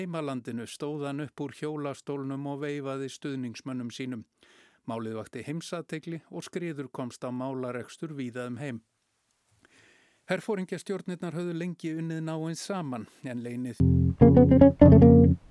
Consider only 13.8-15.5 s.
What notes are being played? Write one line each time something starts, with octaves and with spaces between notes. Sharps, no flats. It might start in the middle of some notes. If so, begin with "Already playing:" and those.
Already playing: F2 C3
F2 C#3 A#3
B3
C4
C#4
F2 C#3 D4
A3
A#3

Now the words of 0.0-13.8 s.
heimalandinu stóð hann upp úr hjólastólnum og veifaði stuðningsmönnum sínum. Málið vakti heimsategli og skriður komst á málaregstur víðaðum heim. Herfóringjastjórnirnar höfðu lengi unnið náinn saman en leinið